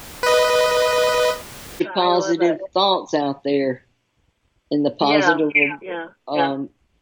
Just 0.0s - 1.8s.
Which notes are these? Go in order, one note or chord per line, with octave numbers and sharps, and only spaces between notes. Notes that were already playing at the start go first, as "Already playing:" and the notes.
B4 D#5